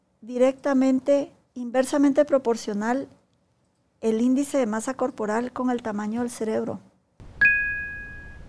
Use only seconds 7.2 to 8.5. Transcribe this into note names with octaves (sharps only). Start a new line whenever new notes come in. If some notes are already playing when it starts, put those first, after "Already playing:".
G#6 D#7